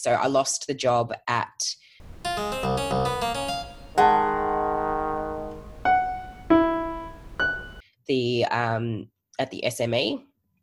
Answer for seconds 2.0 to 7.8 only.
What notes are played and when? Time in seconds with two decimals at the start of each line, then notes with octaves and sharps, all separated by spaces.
2.25 F4
2.37 G#3
2.52 C4
2.63 C2
2.78 C#4
2.91 C2
3.05 B3
3.22 A#3
3.35 C#4
3.48 F5
3.98 D#3 G#3 F#5 A5
5.85 F#5
6.50 E4
7.40 F#6